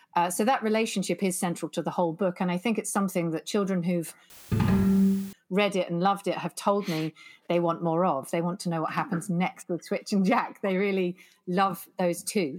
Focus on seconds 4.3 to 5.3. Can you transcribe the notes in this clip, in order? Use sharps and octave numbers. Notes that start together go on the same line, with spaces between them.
A2
F#2
G3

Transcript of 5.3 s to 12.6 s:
read it and loved it have told me they want more of. They want to know what happens next with Twitch and Jack. They really love those two.